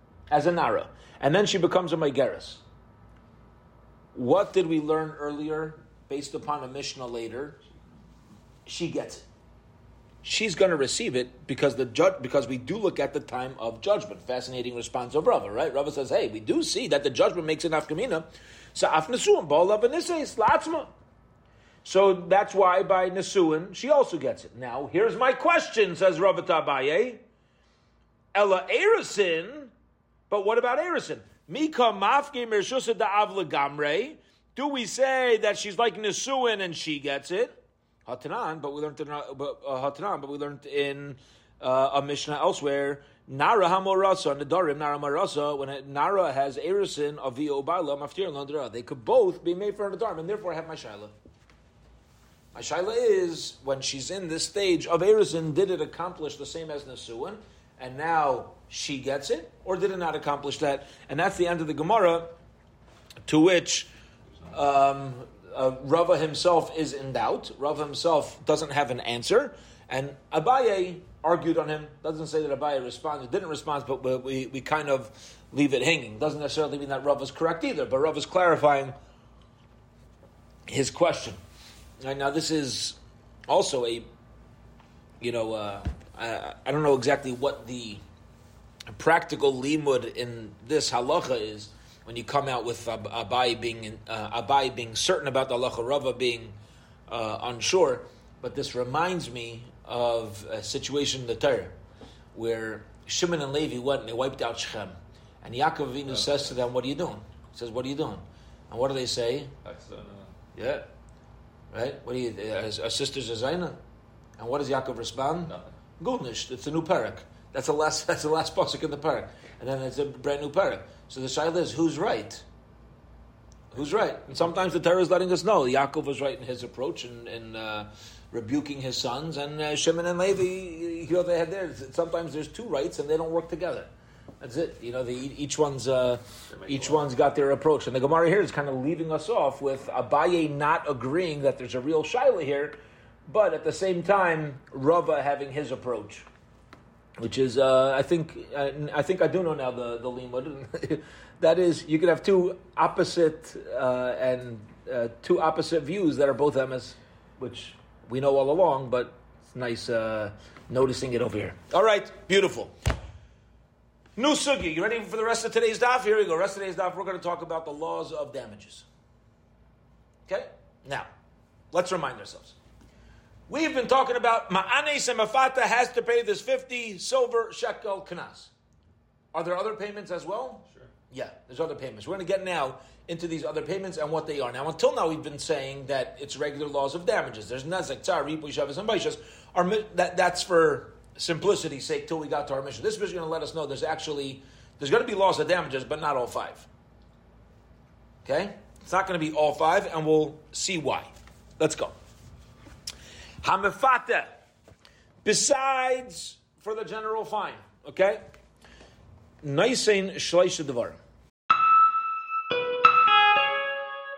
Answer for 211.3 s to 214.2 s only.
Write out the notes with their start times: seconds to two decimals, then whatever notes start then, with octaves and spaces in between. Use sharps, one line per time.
211.50 E6
212.51 B4
212.85 E6
213.07 G#4
213.36 C#5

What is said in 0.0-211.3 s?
as a nara, and then she becomes a bageris, what did we learn earlier, based upon a mishnah later? She gets it. She's going to receive it because the judge, because we do look at the time of judgment. Fascinating response of Rava, right? Rava says, "Hey, we do see that the judgment makes an afkamina so. So that's why by Nesuin, she also gets it. Now, here's my question, says Rav Abaye. Ella Erisin, but what about Erisin? Mika mafke mershusa da'av. Do we say that she's like Nesuin and she gets it? Hatanan, but we learned in, uh, Hatanan, but we learned in uh, a Mishnah elsewhere Nara Hamorasa, Nadarim, Nara Marasa, when Nara has Erisin of the Obala, Maftir Landra, they could both be made for a Nadarim, and therefore have my Shaila. My Shaila is, when she's in this stage of Erisin, did it accomplish the same as Nasuan, and now she gets it, or did it not accomplish that? And that's the end of the Gemara, to which um, uh, Rava himself is in doubt. Rava himself doesn't have an answer, and Abaye argued on him. Doesn't say that Abaye responded, didn't respond, but we, we kind of leave it hanging. Doesn't necessarily mean that Rav is correct either, but Rav is clarifying his question. Right, now, this is also a, you know, uh, I, I, don't know exactly what the practical limud in this halacha is when you come out with Abai being uh, Abai being certain about the halacha, Rava being uh, unsure. But this reminds me of a situation in the Torah where Shimon and Levi went and they wiped out Shechem. And Yaakov Avinu says to them, What are you doing? He says, What are you doing? And what do they say? Yeah. Right? What do you, uh, our sisters are Zaina? And what does Yaakov respond? Nothing. Gulnish, it's a new parak. That's the last. That's the last pasuk in the parak, and then it's a brand new parak. So the shaila is who's right. Who's right? And sometimes the Torah is letting us know Yaakov was right in his approach, and, and uh, rebuking his sons, and uh, Shimon and Levi, you know, they had theirs. Sometimes there's two rights and they don't work together. That's it. You know, the, each one's uh, each one's got their approach, and the Gemara here is kind of leaving us off with Abaye not agreeing that there's a real shaila here, but at the same time, Rava having his approach, which is uh, I think uh, I think I do know now the the limud. that is, you could have two opposite uh, and uh, two opposite views that are both emes, which we know all along, but it's nice uh, noticing it over here. All right, beautiful. New sugi. You ready for the rest of today's daf? Here we go. Rest of today's daf. We're going to talk about the laws of damages. Okay. Now, let's remind ourselves. We've been talking about ma'anes and mafata has to pay this fifty silver shekel kanas. Are there other payments as well? Yeah, there's other payments. We're going to get now into these other payments and what they are. Now, until now, we've been saying that it's regular laws of damages. There's nezek, tzar, ripu, shavas, and baishas. That, that's for simplicity's sake till we got to our Mishnah. This is going to let us know there's actually there's going to be loss of damages, but not all five. Okay, it's not going to be all five, and we'll see why. Let's go. Hamifata. Besides for the general fine, okay. Naisein shleisha devar.